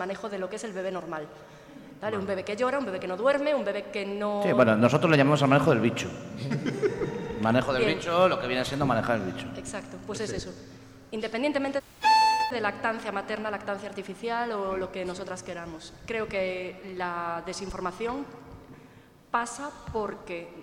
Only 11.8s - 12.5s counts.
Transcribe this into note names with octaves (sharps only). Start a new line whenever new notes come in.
A5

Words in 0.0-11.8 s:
manejo de lo que es el bebé normal. ¿Vale? Un bebé que llora, un bebé que no duerme, un bebé que no... Sí, bueno, nosotros le llamamos al manejo del bicho. manejo del Bien. bicho, lo que viene siendo manejar el bicho. Exacto, pues es eso. Independientemente